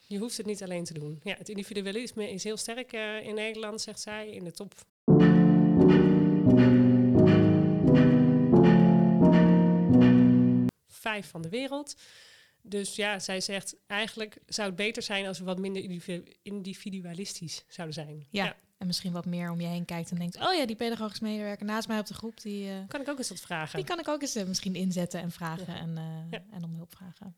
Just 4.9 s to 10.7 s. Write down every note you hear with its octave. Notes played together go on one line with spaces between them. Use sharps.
D3 F3 A3
D#3 F#3 A#3 D4 G4
B2 G3 C4
G#2 D#3 F#3
C3 D#3 G3 B3
C#3 F3 A3 C#4 F4
F3 A#3 D#4
B2 F#3 B3